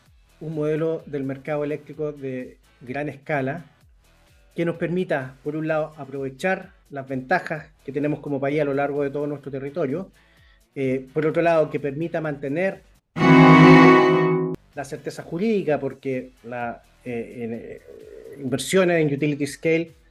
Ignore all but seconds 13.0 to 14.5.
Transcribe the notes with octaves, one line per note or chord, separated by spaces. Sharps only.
D#3 E3 C4 F#4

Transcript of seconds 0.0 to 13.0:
un modelo del mercado eléctrico de gran escala que nos permita, por un lado, aprovechar las ventajas que tenemos como país a lo largo de todo nuestro territorio, eh, por otro lado, que permita mantener